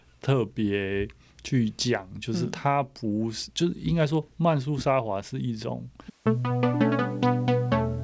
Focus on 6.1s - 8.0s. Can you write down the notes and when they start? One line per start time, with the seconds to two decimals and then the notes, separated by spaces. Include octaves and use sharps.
6.26 B2 A3
6.45 B3
6.50 B2
6.63 B3 D4
6.74 D4
6.81 A3 C#4
6.92 C#4
6.99 G3 B3
7.23 B2 B3
7.47 B2 B3
7.72 E2 A3 C#4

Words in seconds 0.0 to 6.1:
特别去讲，就是它不是，就是应该说曼殊沙华是一种